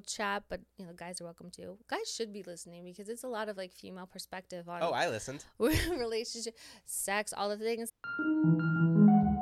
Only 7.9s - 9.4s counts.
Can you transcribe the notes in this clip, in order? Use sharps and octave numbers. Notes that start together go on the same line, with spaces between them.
F6
D#4
E3
F6
E3
G#3
F#5
D2